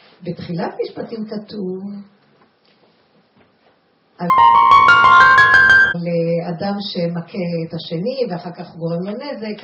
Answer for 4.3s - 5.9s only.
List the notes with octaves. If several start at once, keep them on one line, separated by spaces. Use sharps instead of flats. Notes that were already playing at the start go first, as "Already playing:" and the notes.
Already playing: C6
A#5
C#6
C#6
F6
C6
G6
G#6
G6
G6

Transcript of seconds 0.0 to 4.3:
בתחילת משפטים כתוב על